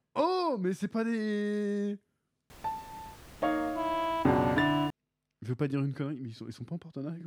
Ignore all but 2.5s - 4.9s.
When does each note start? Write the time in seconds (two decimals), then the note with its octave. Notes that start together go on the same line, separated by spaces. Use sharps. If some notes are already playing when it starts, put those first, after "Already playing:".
2.64 A5
3.42 A#3 D#4 C#5 F5
3.76 E4
4.25 C#2 F#2 B2 D4
4.56 D3 E4 A6